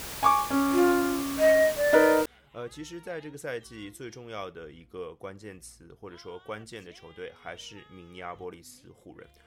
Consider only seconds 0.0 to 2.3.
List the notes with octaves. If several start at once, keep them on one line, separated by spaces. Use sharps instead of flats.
G#5 C#6 D6
C#4
F4
D#5
D5
D#4 A#4 B4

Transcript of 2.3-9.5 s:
呃，其实，在这个赛季最重要的一个关键词，或者说关键的球队，还是明尼阿波利斯湖人。